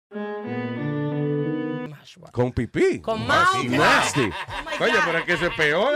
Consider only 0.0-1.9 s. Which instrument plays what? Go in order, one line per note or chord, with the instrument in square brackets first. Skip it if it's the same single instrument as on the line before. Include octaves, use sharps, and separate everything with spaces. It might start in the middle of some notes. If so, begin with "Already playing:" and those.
[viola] G#3
[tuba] A#2 [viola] B3
[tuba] D3 [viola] D4
[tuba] D3 [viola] B3
[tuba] D#3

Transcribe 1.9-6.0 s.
mashua. Con pipí. Con mouth. nasty. Oh Oye, pero es que eso es peor.